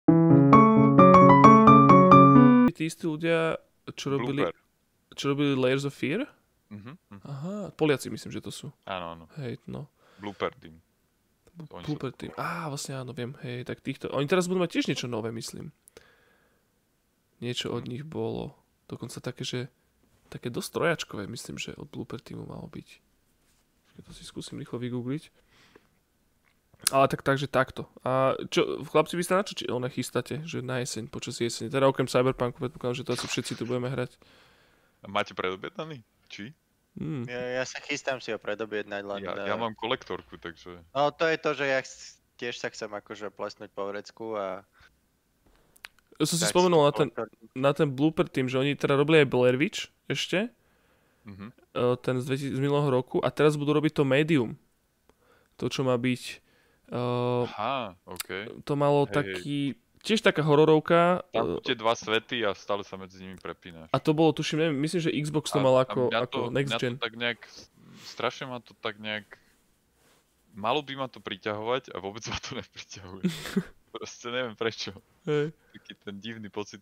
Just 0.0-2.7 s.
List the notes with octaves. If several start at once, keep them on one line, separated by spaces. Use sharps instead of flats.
E3
C#3
A3 C#6
C#3
F#3 D6
C#6
C#3
B5
A3 C#6
C#3 D6
F#3 C#6
C#3 D6
B3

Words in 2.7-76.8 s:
tí istí ľudia, čo robili, Blooper. čo robili Layers of Fear? Uh-huh. Aha, Poliaci myslím, že to sú. Áno, áno. Hej, no. Blooper Team. Blooper Team. Á, vlastne áno, viem. Hej, tak týchto... Oni teraz budú mať tiež niečo nové, myslím. Niečo od nich bolo. Dokonca také, že... Také dosť trojačkové, myslím, že od Blooper Teamu malo byť. Keď to si skúsim rýchlo vygoogliť. Ale tak takže takto. A čo, chlapci, vy sa na čo či one chystáte? Že na jeseň, počas jesene. Teda okrem Cyberpunku, predpokladám, že to asi všetci tu budeme hrať. Máte predobjednaný? Či? Hmm. Ja, ja sa chystám si ho predobjednať len... Ja, ja mám kolektorku, takže... No to je to, že ja tiež sa chcem akože plesnúť po vrecku a... Ja som si spomenul na ten, na ten blooper tým, že oni teda robili aj Blair Witch ešte, mm-hmm. ten z, 2000, z minulého roku a teraz budú robiť to Medium. To, čo má byť... Uh, Aha, okay. To malo hey. taký... Tiež taká hororovka. Tam tie dva svety a stále sa medzi nimi prepínaš. A to bolo, tuším, neviem, myslím, že Xbox to a, mal ako, to, ako next gen. To tak nejak, strašne ma to tak nejak... Malo by ma to priťahovať a vôbec ma to nepriťahuje. Proste neviem prečo. Hey. Taký ten divný pocit